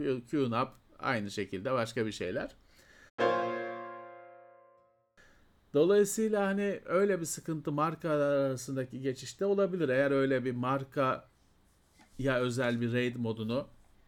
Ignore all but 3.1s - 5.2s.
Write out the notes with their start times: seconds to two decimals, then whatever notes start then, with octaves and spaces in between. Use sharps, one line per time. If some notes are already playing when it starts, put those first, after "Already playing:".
3.18 A#2 A#3 F4 C5 C#5 F5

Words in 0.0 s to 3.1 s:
QNAP aynı şekilde başka bir şeyler.